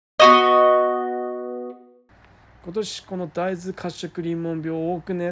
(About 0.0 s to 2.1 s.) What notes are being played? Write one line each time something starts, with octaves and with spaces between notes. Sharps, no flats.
B3 F#4 D#5